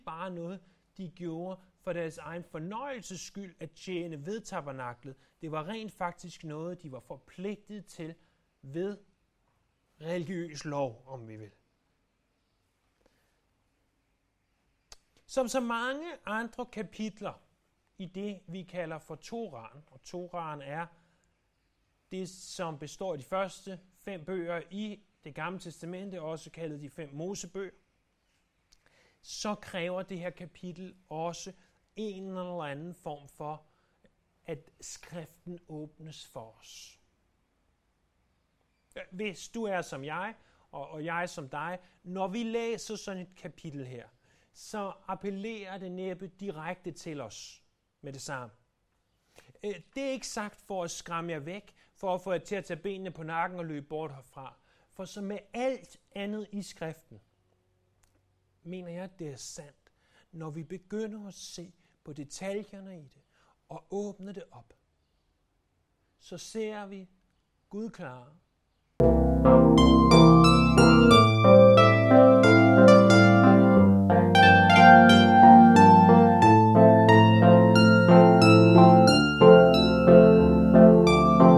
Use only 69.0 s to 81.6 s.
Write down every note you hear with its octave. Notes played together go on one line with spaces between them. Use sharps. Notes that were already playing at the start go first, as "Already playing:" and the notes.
Already playing: C2 C3 E3 A#3
C2
C3 E3 A#3
C2 C6
C3 E3 A#3 D6
C2 E6
C3 E3 A#3 F6
A2 D6
G3 C4
A2 E5
G3 C4
A2 F5
G3 C4
D5
A2 F5
G3 C4
G2
F3 A#3
G5
G2 A5
F5
F3 A#3 G5
G2 G5
F3 A#3
G2 A5
F3 A#3
A2 A5
F3 A3 C4
A2 A#5
F3 A3 C4
A2 F6
F3 A3 C4
A2 E6
F3 A3 C4
D2 F6
C3 F3 A3 C4
D2 E6
C3 F3 A3 C4
D2
C3 F3 A3 C4
D2 D6
C3 F3 A3 C4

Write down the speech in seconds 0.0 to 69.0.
bare noget, de gjorde for deres egen fornøjelses skyld at tjene ved tabernaklet. Det var rent faktisk noget, de var forpligtet til ved religiøs lov, om vi vil. Som så mange andre kapitler i det, vi kalder for Toran, og Toran er det, som består af de første fem bøger i det gamle testamente, også kaldet de fem Mosebøger, så kræver det her kapitel også en eller anden form for, at skriften åbnes for os. Hvis du er som jeg, og, og jeg som dig, når vi læser sådan et kapitel her, så appellerer det næppe direkte til os med det samme. Øh, det er ikke sagt for at skræmme jer væk, for at få jer til at tage benene på nakken og løbe bort herfra. For som med alt andet i skriften, mener jeg, at det er sandt, når vi begynder at se på detaljerne i det og åbne det op, så ser vi Gud klare,